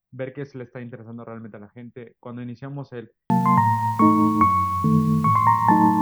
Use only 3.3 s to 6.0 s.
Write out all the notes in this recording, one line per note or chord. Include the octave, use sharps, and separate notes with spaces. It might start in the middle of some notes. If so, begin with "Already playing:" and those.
Already playing: C3 F#3 A#3 F5 A5
C6
A2 A#5
A3 D#4 C#6
F#2 C#6
D#3 A3
A2 C#6
C6
A#5
F#3 A3 D#4 A5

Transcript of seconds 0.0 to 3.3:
ver qué se le está interesando realmente a la gente. Cuando iniciamos el